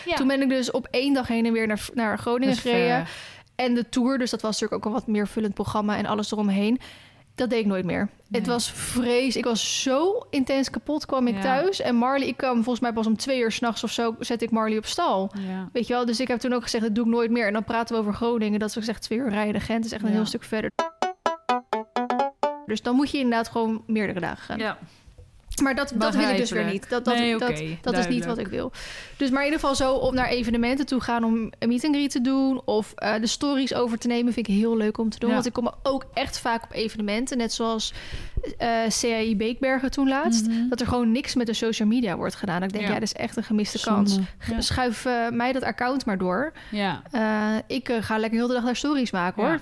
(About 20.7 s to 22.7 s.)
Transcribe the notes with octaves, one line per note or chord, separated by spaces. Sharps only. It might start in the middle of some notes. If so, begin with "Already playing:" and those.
E4
F#4
E4
B3
A3
B3
B3
C#4
D4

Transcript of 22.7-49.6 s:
Dus dan moet je inderdaad gewoon meerdere dagen gaan. ja. Maar dat, dat wil ik dus weer niet. Dat, dat, Nee, dat, dat is niet wat ik wil. Dus maar in ieder geval zo op naar evenementen toe gaan om een meet and greet te doen. Of eh, de stories over te nemen vind ik heel leuk om te doen. Ja. Want ik kom ook echt vaak op evenementen. Net zoals eh CAI Beekbergen toen laatst. Mhm. Dat er gewoon niks met de social media wordt gedaan. Ik denk, Ja. ja, dat is echt een gemiste kans. Zonde. G- Ja. Schuif eh, mij dat account maar door. Ja. Ik ga lekker heel de dag daar stories maken hoor.